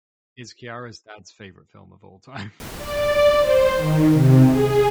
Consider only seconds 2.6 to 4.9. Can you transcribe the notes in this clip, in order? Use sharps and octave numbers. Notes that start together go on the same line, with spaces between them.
D5
C5
D#3
C3
G#4